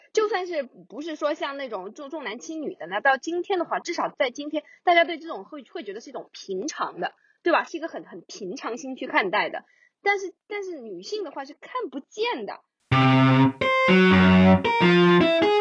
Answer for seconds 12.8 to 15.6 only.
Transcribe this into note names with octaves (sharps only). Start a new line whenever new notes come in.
C3
C5
F#3
F#2
A#4
F3
E4
G#4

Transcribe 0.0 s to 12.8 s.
就算是不是说像那种重重男轻女的，那到今天的话，至少在今天，大家对这种会会觉得是一种平常的，对吧？是一个很很平常心去看待的。但是但是女性的话是看不见的，